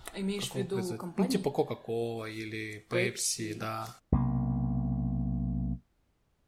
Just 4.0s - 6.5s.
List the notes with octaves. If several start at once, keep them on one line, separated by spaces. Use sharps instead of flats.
B1 C3 A#3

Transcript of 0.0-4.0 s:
Имеешь Какого в виду производ... компанию? Ну, типа Coca-Cola или Pepsi, Pepsi, да.